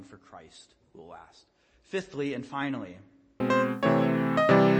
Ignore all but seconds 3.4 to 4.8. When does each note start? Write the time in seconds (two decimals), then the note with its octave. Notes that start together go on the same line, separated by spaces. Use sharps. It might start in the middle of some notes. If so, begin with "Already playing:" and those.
Already playing: B2 G#3 C4
3.50 C5
3.83 C3 E3 A3 C4 C#5
4.37 D#5
4.49 C3 E3 G3 D5